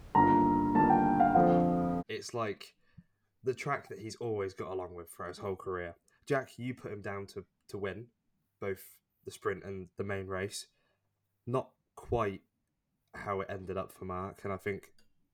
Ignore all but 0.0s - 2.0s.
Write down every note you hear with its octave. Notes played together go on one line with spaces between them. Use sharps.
G1 G2 D#3 A#3 F4 A#5
G1 G2 D#3 A#3 F4 A5
G5
F5
F2 D3 F3 C4 F4 F5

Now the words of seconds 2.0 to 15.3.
It's like the track that he's always got along with for his whole career. Jack, you put him down to, to win both the sprint and the main race. Not quite how it ended up for Marc, and I think,